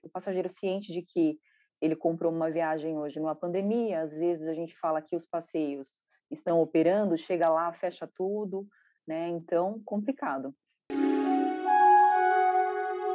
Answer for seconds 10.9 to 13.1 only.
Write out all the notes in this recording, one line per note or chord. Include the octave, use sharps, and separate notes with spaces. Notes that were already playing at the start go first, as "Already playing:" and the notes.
Already playing: C#4 D#4 F4 F#4 G#4
F#4 F#5
F#4 G#5
G#4 F#5
F#5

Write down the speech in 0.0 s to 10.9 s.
o passageiro ciente de que ele comprou uma viagem hoje numa pandemia, às vezes a gente fala que os passeios estão operando, chega lá, fecha tudo, né? Então, complicado.